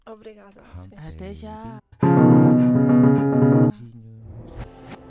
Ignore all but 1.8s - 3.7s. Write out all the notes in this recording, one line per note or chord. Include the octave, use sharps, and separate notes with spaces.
C#3 F3
B2 D#3
C#3
B2
C#3
B2
C#3
C#3
B2
C#3
B2 D#3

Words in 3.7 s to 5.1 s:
Beijinhos.